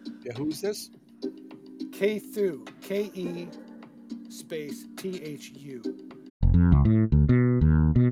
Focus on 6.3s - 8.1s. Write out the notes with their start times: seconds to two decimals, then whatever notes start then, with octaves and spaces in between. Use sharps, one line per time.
6.43 F1
6.54 F2
6.72 C#2
6.85 A2
7.12 D2
7.29 B2
7.61 D#2
7.96 B2